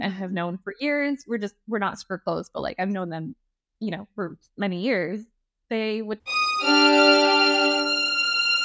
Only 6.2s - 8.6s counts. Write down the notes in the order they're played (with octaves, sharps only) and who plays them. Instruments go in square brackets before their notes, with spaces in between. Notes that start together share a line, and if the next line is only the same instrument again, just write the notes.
[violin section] D#6
D4 G4 F6
F6
F6